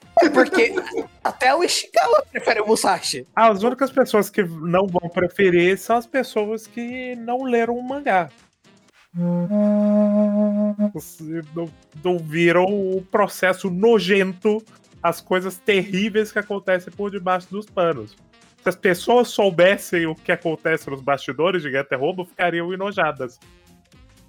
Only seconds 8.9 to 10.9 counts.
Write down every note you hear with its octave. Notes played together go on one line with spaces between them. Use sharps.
F3
G#3
G#3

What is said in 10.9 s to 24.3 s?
Não, não viram o processo nojento, as coisas terríveis que acontecem por debaixo dos panos. Se as pessoas soubessem o que acontece nos bastidores de Getter Robo, ficariam enojadas.